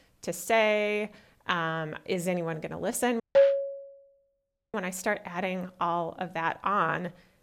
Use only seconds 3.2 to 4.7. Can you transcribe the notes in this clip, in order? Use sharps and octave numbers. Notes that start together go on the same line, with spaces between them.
C#5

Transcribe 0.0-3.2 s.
to say? Um, is anyone going to listen?